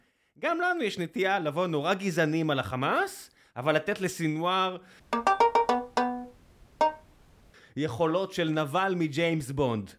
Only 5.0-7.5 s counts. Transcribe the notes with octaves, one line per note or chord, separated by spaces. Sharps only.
A#3
G4
A#4
A#4
B3
B3
D#4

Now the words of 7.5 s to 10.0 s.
יכולות של נבל מג'יימס בונד.